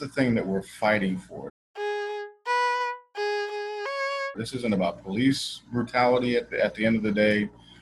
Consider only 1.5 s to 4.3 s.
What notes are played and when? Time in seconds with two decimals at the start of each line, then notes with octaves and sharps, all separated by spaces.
1.77 G#4
2.47 B4
3.17 G#4
3.51 G#4
3.85 C#5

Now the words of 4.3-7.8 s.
This isn't about police brutality at the, at the end of the day.